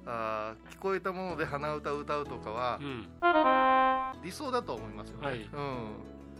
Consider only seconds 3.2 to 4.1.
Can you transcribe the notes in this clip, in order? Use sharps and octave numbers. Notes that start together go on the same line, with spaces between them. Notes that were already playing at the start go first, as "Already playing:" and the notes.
F4
D#4
C4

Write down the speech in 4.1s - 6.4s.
理想だと思いますよね、はい。うん。